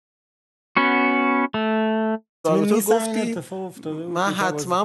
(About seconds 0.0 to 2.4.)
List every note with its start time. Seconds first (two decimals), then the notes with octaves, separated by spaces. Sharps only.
0.77 B3 C#4 F#4
1.54 A3